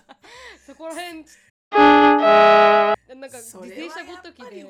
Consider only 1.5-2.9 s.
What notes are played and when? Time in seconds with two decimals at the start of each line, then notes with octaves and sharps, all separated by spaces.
1.74 D4 G#4
2.20 G#3 E5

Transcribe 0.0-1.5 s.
そこら辺